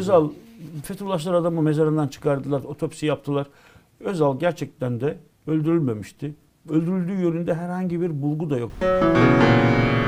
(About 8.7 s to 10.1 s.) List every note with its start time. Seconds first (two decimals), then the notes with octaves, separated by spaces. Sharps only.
8.81 F#3
9.01 E3
9.15 B2
9.21 C#3
9.40 A#2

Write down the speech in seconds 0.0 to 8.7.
Özal, Fethullahçılar adamı mezarından çıkardılar, otopsi yaptılar. Özal gerçekten de öldürülmemişti. Öldürüldüğü yönünde herhangi bir bulgu da yok.